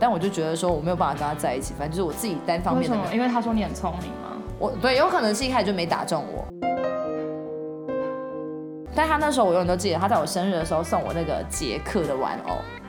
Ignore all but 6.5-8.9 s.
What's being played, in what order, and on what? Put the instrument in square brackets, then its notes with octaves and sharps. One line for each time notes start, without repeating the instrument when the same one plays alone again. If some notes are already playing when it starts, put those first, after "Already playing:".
Already playing: [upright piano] F3
[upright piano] C4 [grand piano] F5
[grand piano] C5
D#5
[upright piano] D#3
D#3
[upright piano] C4 [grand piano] C5
[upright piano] D#3